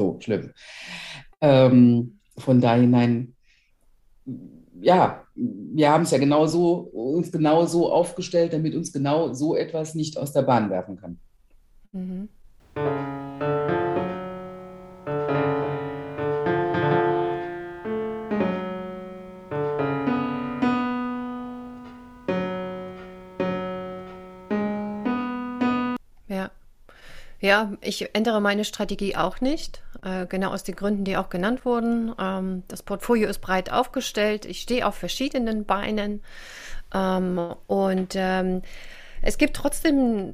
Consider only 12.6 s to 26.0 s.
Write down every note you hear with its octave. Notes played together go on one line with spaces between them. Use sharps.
D3
C#3
D3
F3
F#3
D3
C#3
D3
C#3
D3
F3
F3
D3
F3
A3
G#3
F#3
D3
C#3
B3
B3
F#3
F#3
G#3
B3
B3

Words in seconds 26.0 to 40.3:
Ja. Ja, ich ändere meine Strategie auch nicht, äh, genau aus den Gründen, die auch genannt wurden. Ähm, das Portfolio ist breit aufgestellt, ich stehe auf verschiedenen Beinen ähm, und ähm, es gibt trotzdem,